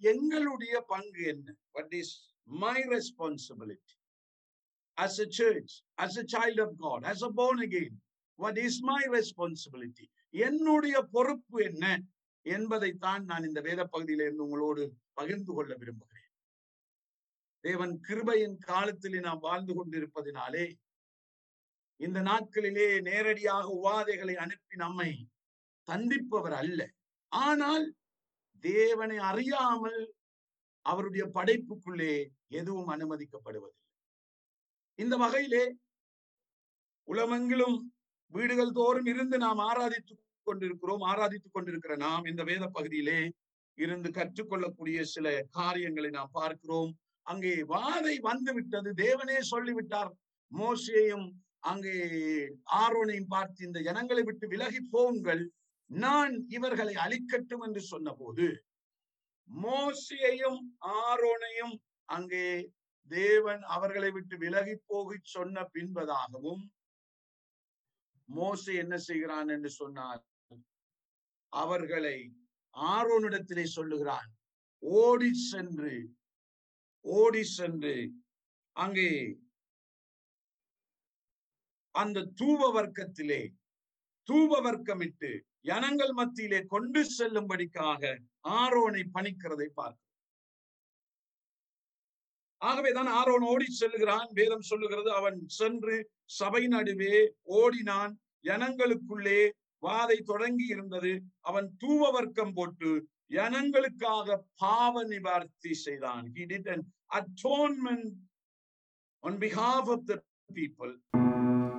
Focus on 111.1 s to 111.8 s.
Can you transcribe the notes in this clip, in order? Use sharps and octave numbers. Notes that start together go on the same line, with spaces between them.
B2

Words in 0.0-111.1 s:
எங்களுடைய பங்கு என்ன? What is my responsibility as a church as a child of god as a born again what is my responsibility? என்னுடைய பொறுப்பு என்ன என்பதைத்தான் நான் இந்த வேத பகுதியிலிருந்து உங்களோடு பகிர்ந்து கொள்ள விரும்புகிறேன். தேவன் கிருபையின் காலத்திலே நாம் வாழ்ந்து கொண்டிருப்பதினாலே இந்த நாட்களிலே நேரடியாக உவாதைகளை அனுப்பி நம்மை தண்டிப்பவர் அல்ல. ஆனால் தேவனை அறியாமல் அவருடைய படைப்புக்குள்ளே எதுவும் அனுமதிக்கப்படுவதில்லை. இந்த வகையிலே உலமெங்கிலும் வீடுகள் தோறும் இருந்து நாம் ஆராதித்துக் கொண்டிருக்கிறோம் ஆராதித்துக் கொண்டிருக்கிற நாம் இந்த வேத பகுதியிலே இருந்து கற்றுக்கொள்ளக்கூடிய சில காரியங்களை நாம் பார்க்கிறோம். அங்கே வாதை வந்து விட்டது தேவனே சொல்லிவிட்டார். மோசையையும் அங்கே ஆரோனையும் பார்த்து இந்த ஜனங்களை விட்டு விலகி போங்கள் நான் இவர்களை அழிக்கட்டும் என்று சொன்ன போது மோசையையும் ஆரோனையும் அங்கே தேவன் அவர்களை விட்டு விலகி போகி சொன்ன பின்பதாகவும் மோசை என்ன செய்கிறான் என்று சொன்னால் அவர்களை ஆரோனிடத்திலே சொல்லுகிறான் ஓடி சென்று ஓடி சென்று அங்கே அந்த தூப வர்க்கத்திலே தூப வர்க்கமிட்டு ஜனங்கள் மத்தியிலே கொண்டு செல்லும்படிக்காக ஆரோனை பணிக்கிறதை பார்க்க ஆகவேதான் ஆரோன் ஓடி செல்லுகிறான். வேதம் சொல்லுகிறது அவன் சென்று சபை நடுவே ஓடினான். ஜனங்களுக்குள்ளே வாதை தொடங்கி இருந்தது. அவன் தூவ வர்க்கம் போட்டு ஜனங்களுக்காக பாவ நிவார்த்தி செய்தான். He did an atonement on behalf of the people.